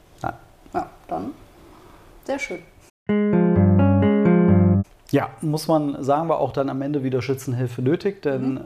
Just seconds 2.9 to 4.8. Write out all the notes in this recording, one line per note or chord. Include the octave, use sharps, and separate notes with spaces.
G#3
F3
G2
C#4
G#3
F3
G2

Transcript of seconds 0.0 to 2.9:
Nein. Ja, dann sehr schön.